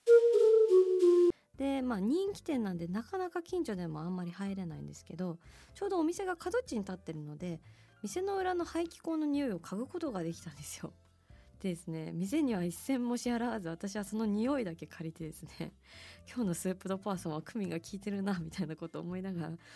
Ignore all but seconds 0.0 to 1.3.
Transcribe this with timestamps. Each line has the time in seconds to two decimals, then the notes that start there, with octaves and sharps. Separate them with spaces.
0.07 A#4
0.33 G#4
0.38 A4
0.69 F#4
1.00 F4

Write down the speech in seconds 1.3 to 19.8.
でまあ人気店なんでなかなか近所でもあんまり入れないんですけどちょうどお店が角地に立ってるので店の裏の排気口の匂いを嗅ぐことができたんですよ。ですね店には一銭も支払わず私はその匂いだけ借りてですね今日のスープドパーソンはクミンが効いてるなみたいなことを思いながら